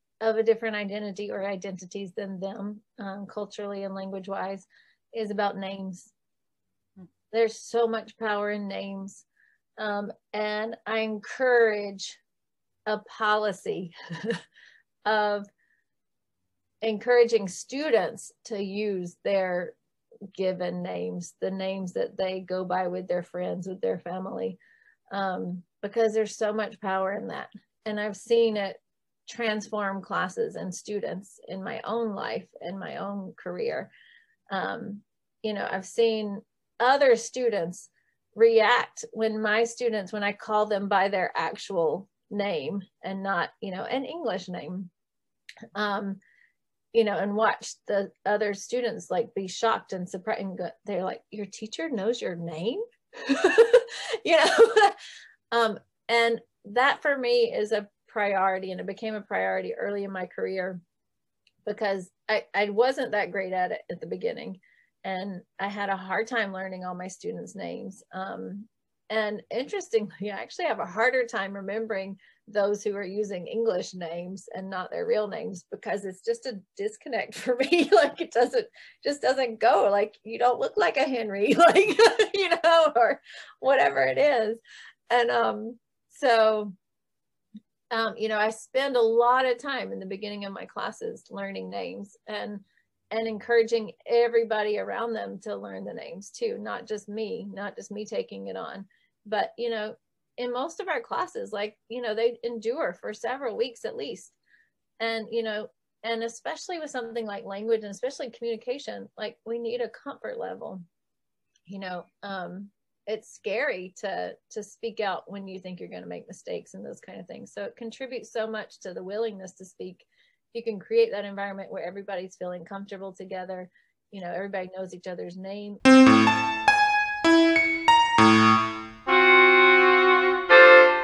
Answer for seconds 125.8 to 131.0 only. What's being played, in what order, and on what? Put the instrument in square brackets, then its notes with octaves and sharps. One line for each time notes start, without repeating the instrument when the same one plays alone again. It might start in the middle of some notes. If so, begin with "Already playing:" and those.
[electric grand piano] C4
A2
A5
G#5
E4
C#7
A#5
A2
[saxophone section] C4 F4 F#4
D4 F4 G4 A4 C5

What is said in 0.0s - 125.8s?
of a different identity or identities than them, um, culturally and language wise, is about names. Hmm. There's so much power in names. Um, and I encourage a policy of encouraging students to use their given names, the names that they go by with their friends, with their family, um, because there's so much power in that. And I've seen it transform classes and students in my own life and my own career. Um, you know, I've seen other students react when my students when i call them by their actual name and not you know an english name. Um you know and watch the other students like be shocked and surprised and go, they're like your teacher knows your name? You know? Um and that for me is a priority and it became a priority early in my career because I, I wasn't that great at it at the beginning and I had a hard time learning all my students' names. Um, and interestingly, I actually have a harder time remembering those who are using English names and not their real names because it's just a disconnect for me. like it doesn't just doesn't go. Like you don't look like a Henry, like you know, or whatever it is. And um, so um, you know, I spend a lot of time in the beginning of my classes learning names and and encouraging everybody around them to learn the names too not just me not just me taking it on. But you know in most of our classes like you know they endure for several weeks at least. And you know and especially with something like language and especially communication like we need a comfort level. You know um it's scary to to speak out when you think you're going to make mistakes and those kind of things. So it contributes so much to the willingness to speak you can create that environment where everybody's feeling comfortable together. You know everybody knows each other's name.